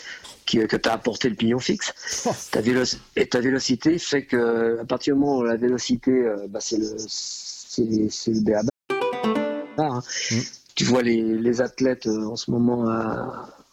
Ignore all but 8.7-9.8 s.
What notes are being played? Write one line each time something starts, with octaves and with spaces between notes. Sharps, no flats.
G4
B4
B3
A3
D4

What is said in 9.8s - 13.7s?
Hein. Mm. Tu vois les, les athlètes euh, en ce moment à,